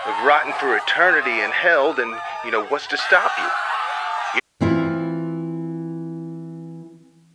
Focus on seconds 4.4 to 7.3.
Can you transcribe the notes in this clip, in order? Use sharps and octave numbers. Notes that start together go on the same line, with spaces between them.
E3 C4 E4 F4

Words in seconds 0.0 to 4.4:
rotting for eternity in hell, then, you know, what's to stop you?